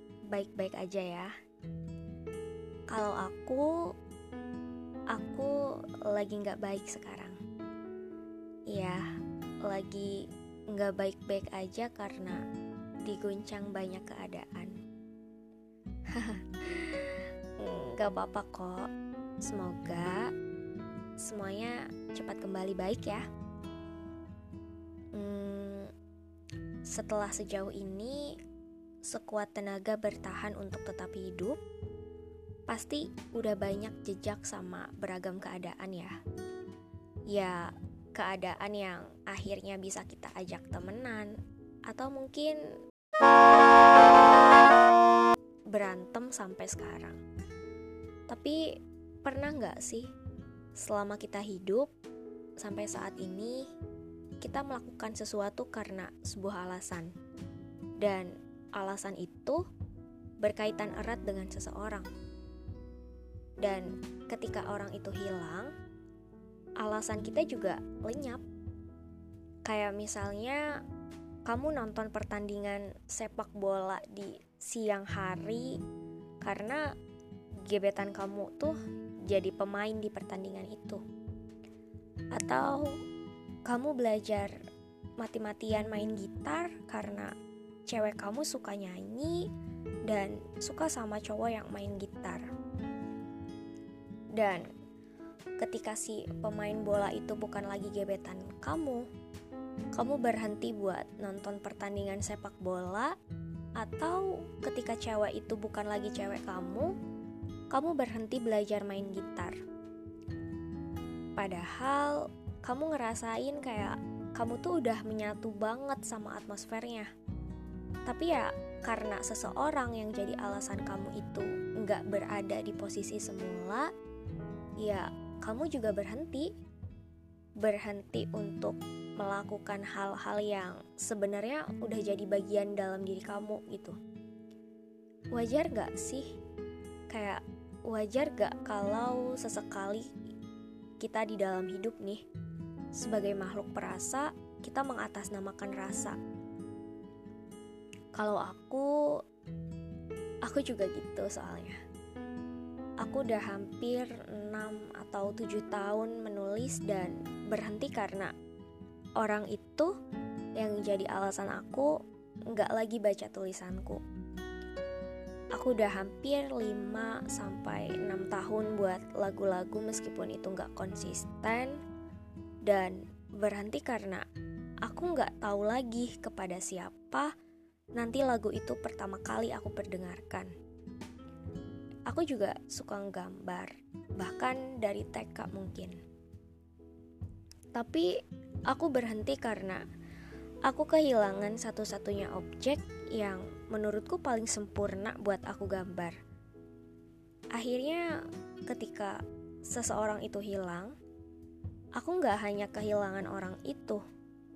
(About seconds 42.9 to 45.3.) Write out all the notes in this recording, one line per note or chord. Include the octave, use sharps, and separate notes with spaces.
D#5
A#3 C#4 F4 A#4 C#5
D#5
A#4 C#5
A4 C5
A4 C5
C5 D#5
C#5 F5
F5
A#3 F4 D#5 F#5